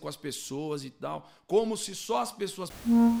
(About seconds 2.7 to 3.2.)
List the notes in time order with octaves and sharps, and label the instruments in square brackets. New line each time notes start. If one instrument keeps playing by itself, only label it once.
[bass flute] A#3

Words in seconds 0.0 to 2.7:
com as pessoas e tal, como se só as pessoas